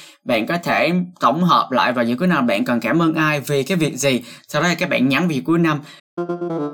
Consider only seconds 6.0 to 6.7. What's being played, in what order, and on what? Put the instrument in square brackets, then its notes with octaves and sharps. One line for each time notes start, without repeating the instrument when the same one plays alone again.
[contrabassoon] F3
F3
F3
E3
D3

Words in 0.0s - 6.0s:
Bạn có thể tổng hợp lại vào dịp cuối năm bạn cần cảm ơn ai vì cái việc gì? Sau đó các bạn nhắn về cuối năm.